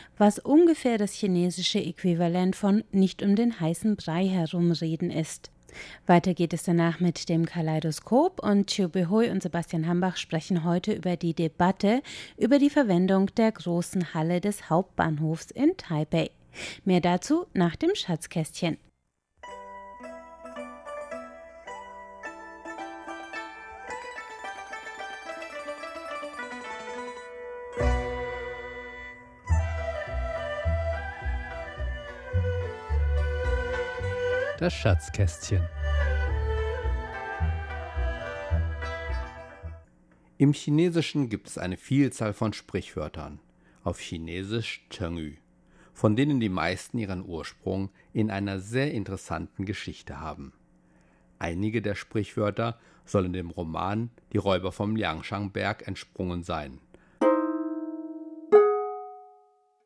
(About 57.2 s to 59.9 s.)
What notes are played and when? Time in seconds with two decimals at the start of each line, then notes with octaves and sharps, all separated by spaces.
57.21 D#4 E4 C5
58.52 G#4 F#5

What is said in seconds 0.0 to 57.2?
was ungefähr das chinesische Äquivalent von nicht um den heißen Brei herumreden ist. Weiter geht es danach mit dem Kaleidoskop und Chiu Behui und Sebastian Hambach sprechen heute über die Debatte über die Verwendung der großen Halle des Hauptbahnhofs in Taipei. Mehr dazu nach dem Schatzkästchen. Das Schatzkästchen. Im Chinesischen gibt es eine Vielzahl von Sprichwörtern, auf Chinesisch Chengyu, von denen die meisten ihren Ursprung in einer sehr interessanten Geschichte haben. Einige der Sprichwörter sollen dem Roman Die Räuber vom Liangshang-Berg entsprungen sein,